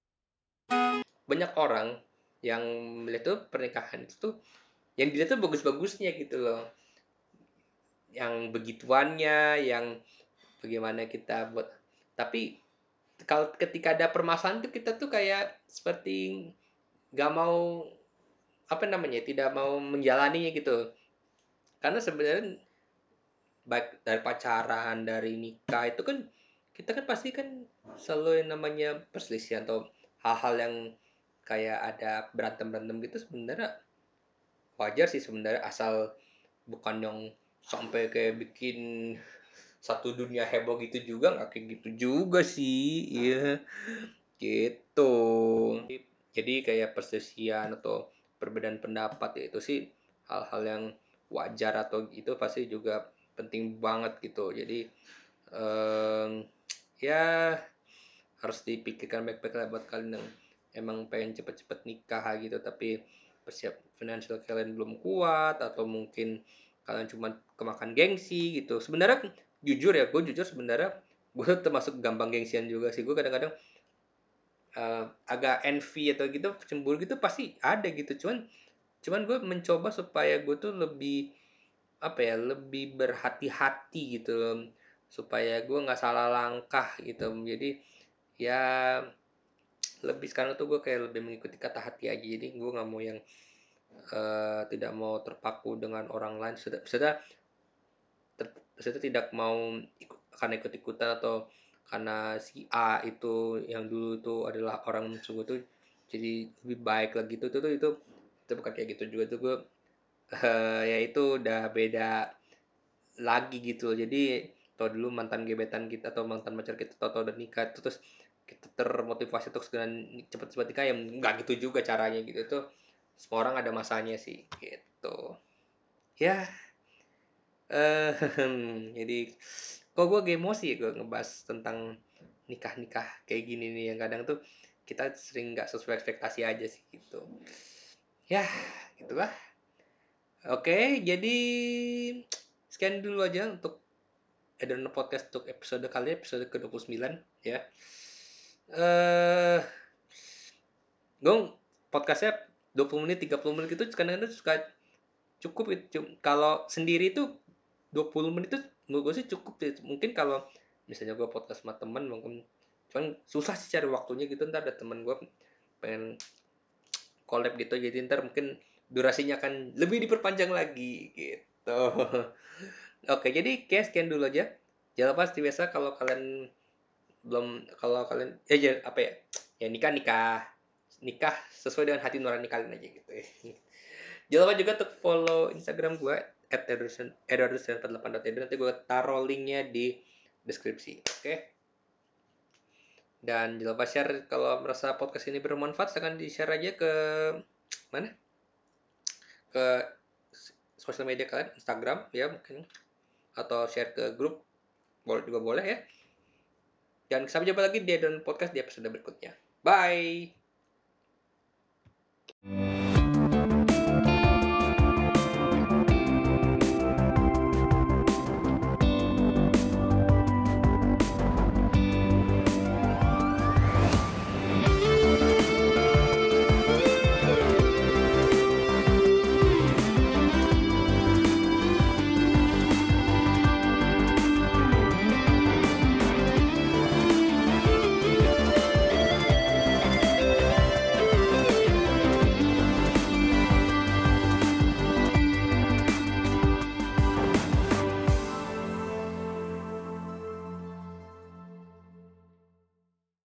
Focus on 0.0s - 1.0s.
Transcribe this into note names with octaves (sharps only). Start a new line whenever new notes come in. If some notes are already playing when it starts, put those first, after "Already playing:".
B3 G#4 F#5 D#6